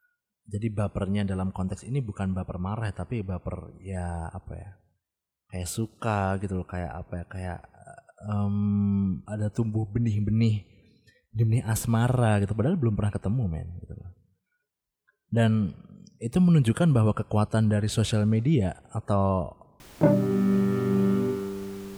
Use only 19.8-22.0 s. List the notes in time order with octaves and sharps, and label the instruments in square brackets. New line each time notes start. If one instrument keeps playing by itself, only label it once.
[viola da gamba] G2 [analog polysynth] B2 G3 [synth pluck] D#3 D4